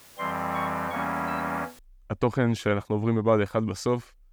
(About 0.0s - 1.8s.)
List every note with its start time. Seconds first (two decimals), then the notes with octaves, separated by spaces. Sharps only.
0.18 F2 E3 G3 C4 C6
0.54 C#6
0.90 E2 E3 G3 A#3 C#4 C#6
1.27 E6